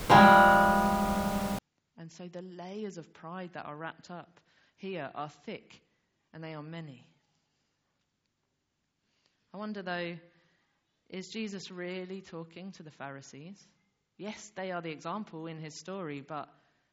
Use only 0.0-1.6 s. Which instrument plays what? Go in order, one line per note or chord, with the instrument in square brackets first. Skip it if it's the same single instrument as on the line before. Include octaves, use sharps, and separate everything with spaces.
[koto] F3 G3 G#3